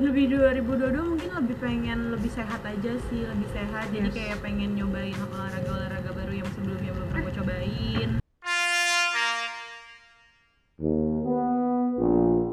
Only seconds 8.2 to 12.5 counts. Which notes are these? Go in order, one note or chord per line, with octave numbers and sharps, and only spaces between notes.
F4
A#3
D#2
B3
A#1